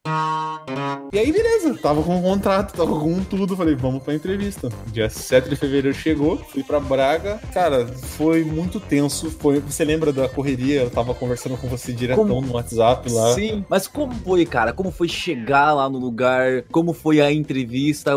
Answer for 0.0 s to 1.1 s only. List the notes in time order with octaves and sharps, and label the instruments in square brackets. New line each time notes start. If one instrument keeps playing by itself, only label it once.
[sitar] D#3
C3
C#3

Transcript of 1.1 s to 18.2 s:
E aí, beleza. Tava com o contrato, tava com tudo. Falei, vamos pra entrevista. Dia 7 de fevereiro chegou, fui pra Braga. Cara, foi muito tenso. Foi, você lembra da correria? Eu tava conversando com você diretão Como- no WhatsApp lá. Sim, mas como foi, cara? Como foi chegar lá no lugar? Como foi a entrevista?